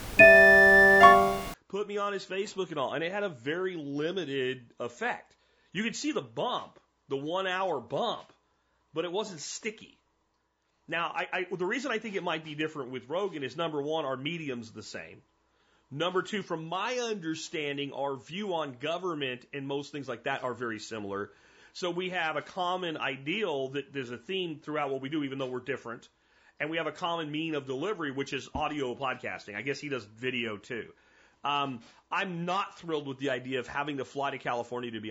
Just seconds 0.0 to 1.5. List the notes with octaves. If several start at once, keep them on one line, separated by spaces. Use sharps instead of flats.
G3 E5 A6 D#7
F5 C#6